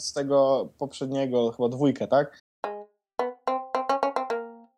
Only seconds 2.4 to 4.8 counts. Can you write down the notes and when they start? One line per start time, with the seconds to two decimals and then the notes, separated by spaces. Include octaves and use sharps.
2.64 G#3
3.19 B3
3.47 C4
3.75 C4
3.89 C#4
4.03 C#4
4.16 C4
4.30 A#3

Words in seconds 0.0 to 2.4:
Z tego poprzedniego, chyba dwójkę, tak?